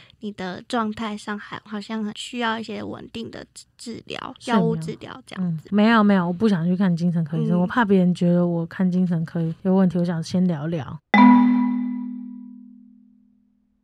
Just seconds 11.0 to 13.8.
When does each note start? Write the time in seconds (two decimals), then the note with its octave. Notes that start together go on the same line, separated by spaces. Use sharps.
11.14 G#3 B3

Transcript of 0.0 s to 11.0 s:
你的状态上还好像很需要一些稳定的治治疗、药物治疗这样嗯子。，没有没有，我不想去看精神科医生，嗯我怕别人觉得我看精神科有问题。我想先聊聊。